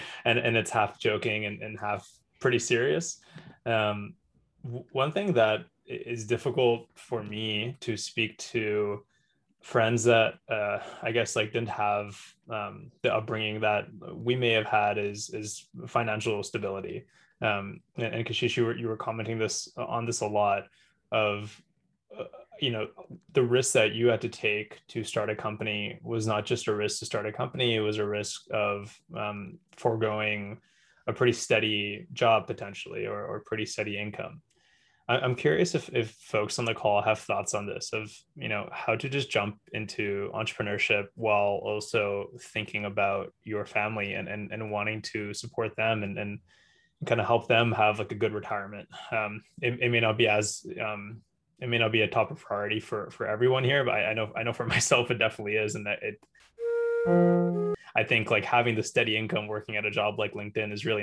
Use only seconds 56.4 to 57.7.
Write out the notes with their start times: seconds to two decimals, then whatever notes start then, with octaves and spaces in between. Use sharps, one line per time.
56.59 A#4
57.06 F3
57.53 G#4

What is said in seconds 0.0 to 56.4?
and and it's half joking and, and half pretty serious. Um, one thing that is difficult for me to speak to friends that uh, I guess like didn't have um, the upbringing that we may have had is is financial stability. Um, and, and Kashish, you were you were commenting this on this a lot of uh, you know the risk that you had to take to start a company was not just a risk to start a company; it was a risk of um, foregoing a pretty steady job potentially or, or pretty steady income. I'm curious if, if folks on the call have thoughts on this of, you know, how to just jump into entrepreneurship while also thinking about your family and, and, and wanting to support them and, and kind of help them have like a good retirement. Um, it, it may not be as, um, it may not be a top of priority for, for everyone here, but I, I know, I know for myself, it definitely is. And that it,